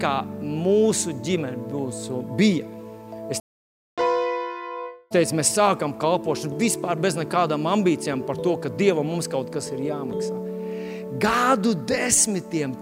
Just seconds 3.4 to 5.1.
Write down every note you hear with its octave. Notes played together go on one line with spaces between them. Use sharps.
F4 B4 B5